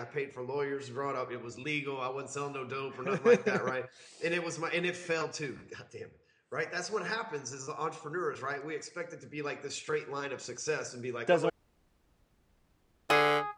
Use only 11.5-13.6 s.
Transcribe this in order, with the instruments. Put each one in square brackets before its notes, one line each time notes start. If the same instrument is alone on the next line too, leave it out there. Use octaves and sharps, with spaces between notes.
[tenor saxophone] D3 [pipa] G#4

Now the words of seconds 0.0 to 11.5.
I paid for lawyers, brought up. It was legal. I wasn't selling no dope or nothing like that, right? And it was my and it fell too. God damn it. Right? That's what happens as entrepreneurs, right? We expect it to be like this straight line of success and be like, doesn't